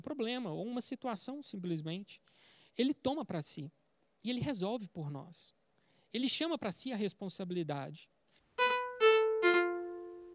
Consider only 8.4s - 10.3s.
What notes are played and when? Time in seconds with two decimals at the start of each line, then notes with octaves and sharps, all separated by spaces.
8.59 B4
9.01 A4
9.43 F4